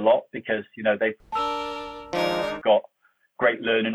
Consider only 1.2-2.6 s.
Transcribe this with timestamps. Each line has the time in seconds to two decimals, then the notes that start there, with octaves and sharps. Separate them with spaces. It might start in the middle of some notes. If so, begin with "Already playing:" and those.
1.32 D4 A#4 A5 E6
2.13 D#3 F3 G#3 D4 D#4 A#4 G#6